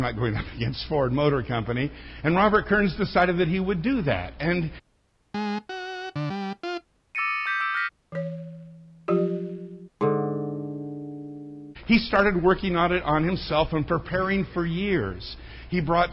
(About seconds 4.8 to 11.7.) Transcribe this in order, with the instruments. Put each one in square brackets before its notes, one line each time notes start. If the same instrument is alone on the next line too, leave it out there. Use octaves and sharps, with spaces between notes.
[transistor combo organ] G#3
F#4
D3
G3
F4
[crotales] D6 E6 A6 A#6 C#7 D#7
D#6
D6 G6 B6
D6 E6 G6 D7
F6 F#6 A#6 B6
[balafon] E3 C#5
F3 F#3 F4 G4
[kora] G#2 D3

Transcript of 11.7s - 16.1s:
he started working on it on himself and preparing for years. He brought